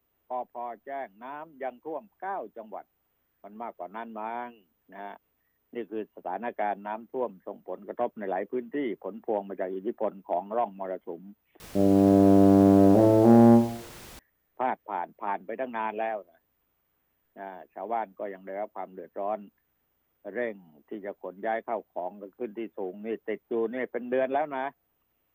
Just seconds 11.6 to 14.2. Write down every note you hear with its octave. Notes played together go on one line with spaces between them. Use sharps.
G2
A2
A#2